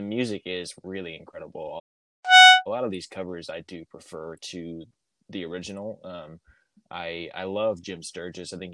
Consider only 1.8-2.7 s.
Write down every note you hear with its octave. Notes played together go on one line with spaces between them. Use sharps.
F#5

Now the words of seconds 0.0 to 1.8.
music is really incredible.